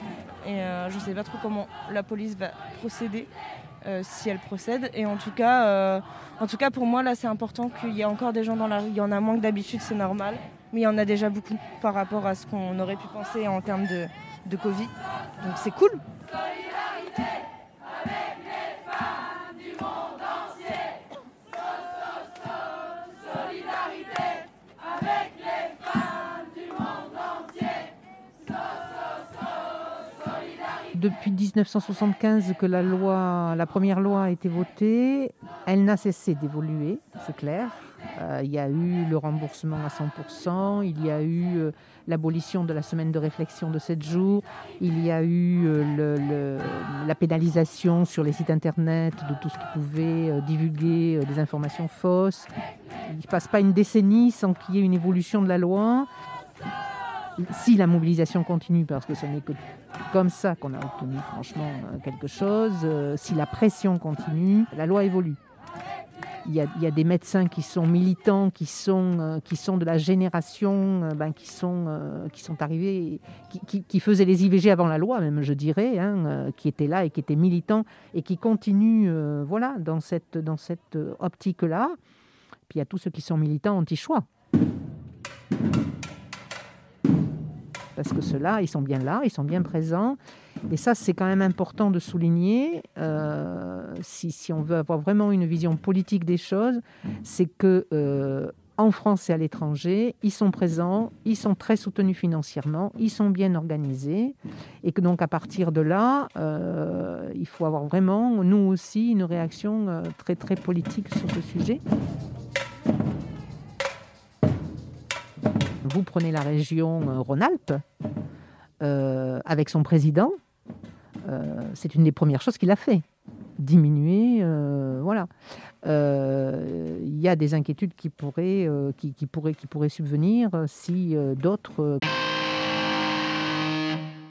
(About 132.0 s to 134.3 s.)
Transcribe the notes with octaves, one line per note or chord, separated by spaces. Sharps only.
D#3 C5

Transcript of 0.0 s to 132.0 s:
Et euh, je ne sais pas trop comment la police va procéder, euh, si elle procède. Et en tout cas, euh, en tout cas pour moi, là, c'est important qu'il y ait encore des gens dans la rue. Il y en a moins que d'habitude, c'est normal. Mais il y en a déjà beaucoup par rapport à ce qu'on aurait pu penser en termes de, de Covid. Donc c'est cool. Depuis 1975 que la loi, la première loi a été votée, elle n'a cessé d'évoluer, c'est clair. Euh, il y a eu le remboursement à 100%, il y a eu euh, l'abolition de la semaine de réflexion de 7 jours, il y a eu euh, la pénalisation sur les sites internet de tout ce qui pouvait divulguer des informations fausses. Il ne passe pas une décennie sans qu'il y ait une évolution de la loi si la mobilisation continue, parce que ce n'est que comme ça qu'on a obtenu franchement quelque chose, euh, si la pression continue, la loi évolue. Il y, a, des médecins qui sont militants, qui sont, euh, qui sont de la génération, euh, ben, qui, sont, euh, qui sont arrivés, qui, faisaient les IVG avant la loi, même je dirais, hein, euh, qui étaient là et qui étaient militants et qui continuent euh, voilà, dans cette, dans cette optique-là. Puis il y a tous ceux qui sont militants anti-choix. Parce que ceux-là, ils sont bien là, ils sont bien présents. Et ça, c'est quand même important de souligner, euh, si, on veut avoir vraiment une vision politique des choses, c'est que euh, en France et à l'étranger, ils sont présents, ils sont très soutenus financièrement, ils sont bien organisés, et que donc à partir de là, euh, il faut avoir vraiment, nous aussi, une réaction très très politique sur ce sujet. Vous prenez la région euh, Rhône-Alpes, euh, avec son président, euh, c'est une des premières choses qu'il a fait. Diminuer, voilà. Il y a des inquiétudes qui pourraient, qui, qui, pourraient, qui pourraient subvenir si d'autres